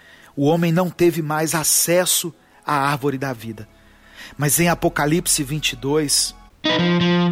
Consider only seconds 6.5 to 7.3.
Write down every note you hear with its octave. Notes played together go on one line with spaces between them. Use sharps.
D#4 B4
F3
F3